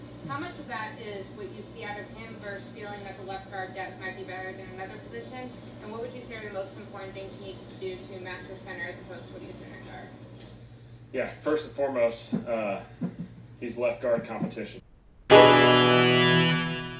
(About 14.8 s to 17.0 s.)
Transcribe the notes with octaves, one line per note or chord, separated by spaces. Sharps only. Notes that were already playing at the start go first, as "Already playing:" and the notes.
B2 E3 D4 F#4 G#4 B4 D#5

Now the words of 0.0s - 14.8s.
how much of that is what you see out of him versus feeling that the left guard depth might be better than another position? And what would you say are the most important things he needs to do to master center as opposed to what he's doing at guard? Yeah, first and foremost, uh, he's left guard competition.